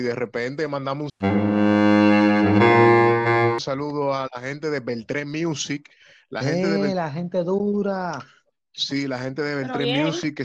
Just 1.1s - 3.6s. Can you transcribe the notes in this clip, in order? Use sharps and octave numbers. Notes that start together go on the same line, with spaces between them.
G2
G#2
G2
G#2
A#2
A#2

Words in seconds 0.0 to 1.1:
de repente mandamos un